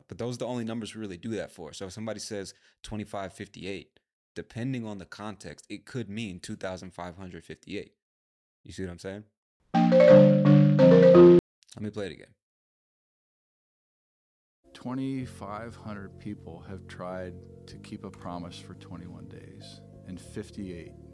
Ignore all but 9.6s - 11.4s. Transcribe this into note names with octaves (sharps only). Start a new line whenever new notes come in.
F3 A#3 D4 G5
C5
D5
D3 G3 D4 C5
D3 G3 D4
F3 C4 C5
A#4
C5
F3 C4 F4